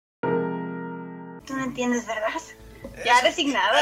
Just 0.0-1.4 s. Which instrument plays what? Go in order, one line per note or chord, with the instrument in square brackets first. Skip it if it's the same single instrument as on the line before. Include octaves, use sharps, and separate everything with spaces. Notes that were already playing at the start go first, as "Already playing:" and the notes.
[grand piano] C3 F3 G#3 A#4